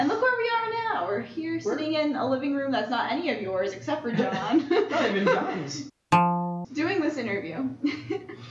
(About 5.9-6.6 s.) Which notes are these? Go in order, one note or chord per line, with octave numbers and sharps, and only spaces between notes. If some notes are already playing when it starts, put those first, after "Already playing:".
F3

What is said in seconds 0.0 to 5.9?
And look where we are now. We're here sitting in a living room that's not any of yours except for John. Not even John's.